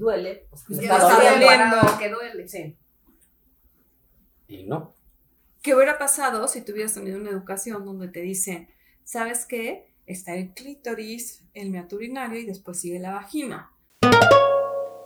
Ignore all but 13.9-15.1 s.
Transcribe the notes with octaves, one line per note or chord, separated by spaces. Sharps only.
B3
A#4
F5
C#5